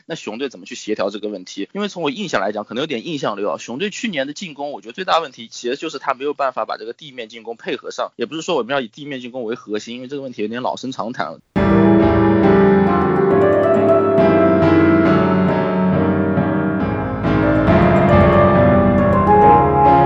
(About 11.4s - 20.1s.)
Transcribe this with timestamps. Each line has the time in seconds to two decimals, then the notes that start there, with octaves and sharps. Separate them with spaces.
11.56 A1 A2 E3 G3 A4
11.70 A#4
11.85 G#4
11.99 A1 A2 E3 G3
12.43 F2 D3 G3 G4
12.87 F2 D3 G3 F4
13.01 F#4
13.16 G4
13.30 G#2 F3 A3 C#4 F4 C#5
13.41 D5
13.52 D#5
13.63 E5
13.74 G#2 F3 A3 C#4 F4 D#5
13.88 E5
14.18 F#2 D#3 G#3 C4 E4 E5
14.62 F#2 D#3 G#3 C4 E4
15.05 F#2 D3 F#3
15.48 F#2 D3 F#3 D#5
15.92 F#2 D#3 G3 A#3 C#4
16.35 F#2 D#3 G3 A#3 C#4
16.79 A#1 G#2 D#3 G#3 C4
17.23 A#1 G#2 D#3 G#3 C4 E5
17.43 D5
17.55 D#5
17.67 G1 F#2 C#3 F3 G#3 E5
17.82 D#5
17.96 D#5
18.09 G1 F#2 C#3 F3 G#3 D5
18.21 C#5
18.32 D5
18.55 F#1 E2 B2 G3
18.98 F#1 E2 B2 G3 C#5
19.13 C5
19.27 G#4
19.41 D#2 C#3 F3 G#3 C#4 A#4
19.85 C#3 F3 G#3 C#4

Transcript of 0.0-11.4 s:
那熊队怎么去协调这个问题？因为从我印象来讲，可能有点印象流啊。熊队去年的进攻，我觉得最大问题其实就是他没有办法把这个地面进攻配合上。也不是说我们要以地面进攻为核心，因为这个问题有点老生常谈了。